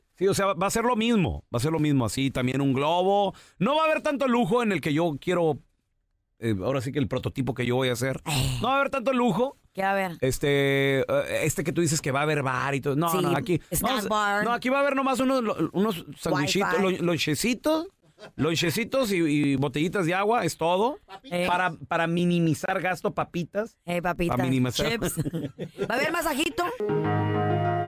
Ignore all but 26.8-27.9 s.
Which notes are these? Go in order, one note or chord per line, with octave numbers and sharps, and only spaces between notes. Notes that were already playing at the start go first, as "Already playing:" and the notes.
Already playing: G#3
D#3
G#2
D#3
G#2
F4
F4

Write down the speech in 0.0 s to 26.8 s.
Sí, o sea, va a ser lo mismo. Va a ser lo mismo así. También un globo. No va a haber tanto lujo en el que yo quiero. eh, ahora sí que el prototipo que yo voy a hacer. Eh. No va a haber tanto lujo. ¿Qué va a haber? Este, eh, este que tú dices que va a haber bar y todo. No, Sí, no, aquí. snack no, bar. No, aquí va a haber nomás unos, unos sandwichitos, lonchecitos. Lonchecitos y, y botellitas de agua, es todo. Eh. Para, para minimizar gasto, papitas. Eh, papita. Para minimizar. Chips. ¿Va a haber masajito?